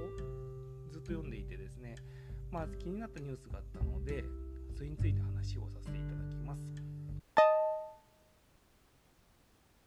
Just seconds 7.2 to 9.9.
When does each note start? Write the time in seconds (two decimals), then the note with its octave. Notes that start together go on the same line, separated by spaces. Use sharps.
7.37 D#5 A5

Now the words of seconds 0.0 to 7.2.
と読んでいてですねまあ、気になったニュースがあったのでそれについて話をさせていただきます、